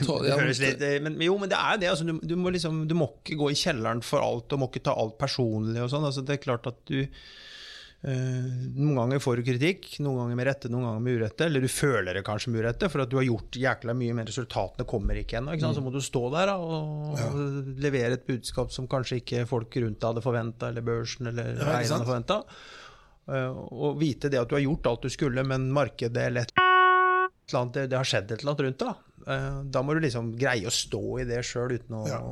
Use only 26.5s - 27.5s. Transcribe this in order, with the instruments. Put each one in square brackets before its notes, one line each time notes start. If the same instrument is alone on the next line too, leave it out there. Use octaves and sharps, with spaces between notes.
[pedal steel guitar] F#4